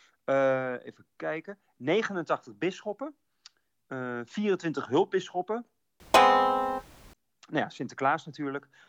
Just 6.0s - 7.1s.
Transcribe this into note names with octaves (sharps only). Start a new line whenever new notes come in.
G#3 B3 C4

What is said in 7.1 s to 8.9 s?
Nou ja, Sinterklaas natuurlijk.